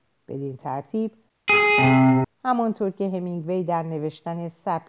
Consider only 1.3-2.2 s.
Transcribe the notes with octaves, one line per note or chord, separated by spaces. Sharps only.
G#4
C3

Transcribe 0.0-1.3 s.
بدین ترتیب